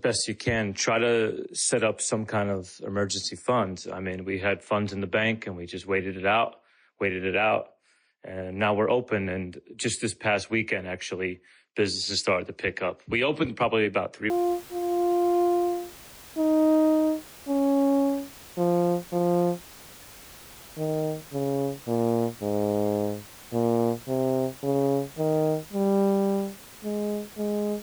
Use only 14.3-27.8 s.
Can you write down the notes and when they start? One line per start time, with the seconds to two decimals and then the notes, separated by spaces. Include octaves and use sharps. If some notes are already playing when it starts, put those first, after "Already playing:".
Already playing: F4
14.72 F4
16.38 D#4
17.48 C#4
18.58 F3
19.13 F3
20.78 D#3
21.33 C#3
21.88 A#2
22.42 G#2
23.53 A#2
24.08 C3
24.63 C#3
25.18 D#3
25.73 G3
26.84 G#3
27.38 G#3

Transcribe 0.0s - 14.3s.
best you can, try to set up some kind of emergency fund. I mean, we had funds in the bank and we just waited it out, waited it out. And now we're open. And just this past weekend, actually, businesses started to pick up. We opened probably about three